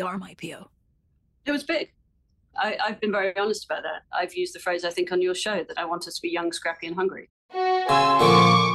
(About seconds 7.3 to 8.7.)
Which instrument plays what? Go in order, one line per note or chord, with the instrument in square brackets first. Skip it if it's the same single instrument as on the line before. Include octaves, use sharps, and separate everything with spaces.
[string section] F#4
[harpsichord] C#3 [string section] G#5 E6 [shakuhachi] C6
[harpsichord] A#2 D3 F3 [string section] C#6 D6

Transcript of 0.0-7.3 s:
ARM IPO? It was big. I, have been very honest about that. I've used the phrase, I think, on your show that I want us to be young, scrappy, and hungry.